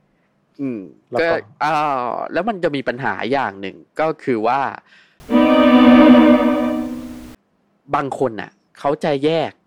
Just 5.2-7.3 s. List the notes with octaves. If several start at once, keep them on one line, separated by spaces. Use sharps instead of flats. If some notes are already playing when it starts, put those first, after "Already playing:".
B3 C4 D#4 D5